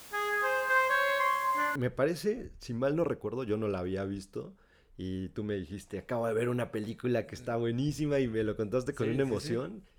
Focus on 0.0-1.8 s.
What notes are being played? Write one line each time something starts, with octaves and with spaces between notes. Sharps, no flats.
G#4
C5
C5
C#5
C6
D4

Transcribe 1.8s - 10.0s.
Me parece, si mal no recuerdo, yo no la había visto y tú me dijiste, acabo de ver una película que está buenísima y me lo contaste con Sí, una sí, sí. emoción.